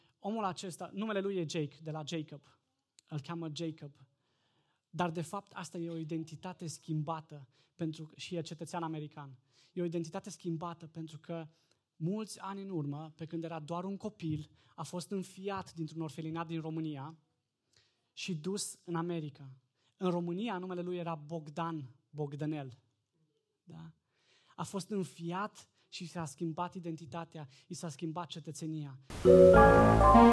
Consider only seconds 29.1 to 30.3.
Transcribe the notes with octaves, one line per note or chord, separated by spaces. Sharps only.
F2 F#4 B4 C#5
A1 A3 G#5 D6 F6
D5 G5 C6
A#3